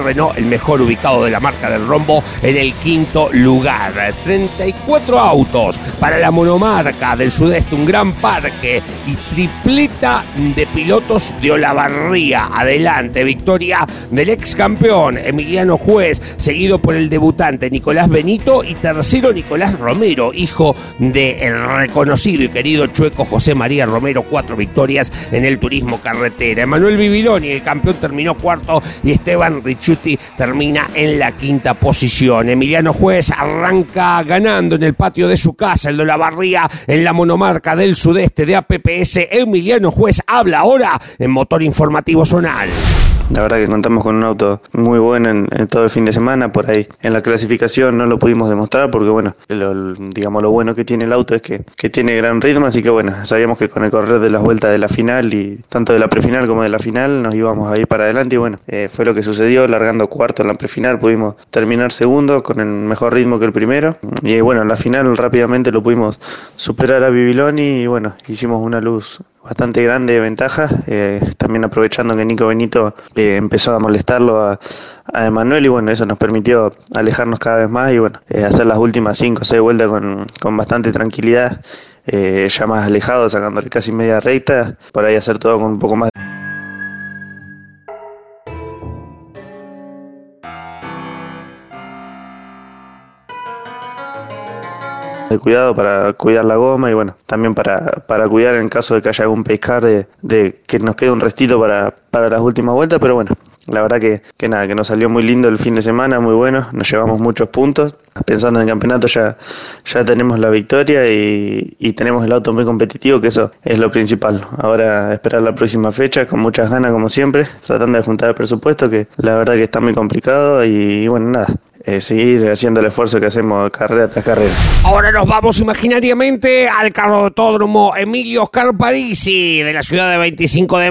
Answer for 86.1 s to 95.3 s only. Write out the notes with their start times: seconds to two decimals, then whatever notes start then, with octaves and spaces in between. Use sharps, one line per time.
86.16 G2 D3 G#6
87.88 G#4 E5 A#5
88.47 E2 C3 F3 E4 A4
88.82 E2 A#2 D3
89.35 C#3 G3
90.43 E2 F5 F#5 E6 C#7
90.82 G1 C3 E3 A5 C#6 C#7
91.71 C2 C3 F5
93.29 B4
93.46 A#3
93.65 B3
93.82 B3
93.97 C#4
94.14 A2
94.30 G#3
94.47 A#2
94.62 F3
94.81 C#4
95.02 E3
95.14 D4